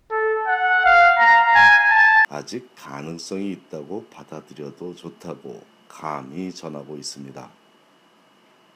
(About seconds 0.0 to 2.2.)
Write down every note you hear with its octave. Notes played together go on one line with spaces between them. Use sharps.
A4
F#5
F5
A#5
G#5
A5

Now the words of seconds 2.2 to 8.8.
아직 가능성이 있다고 받아들여도 좋다고 감히 전하고 있습니다.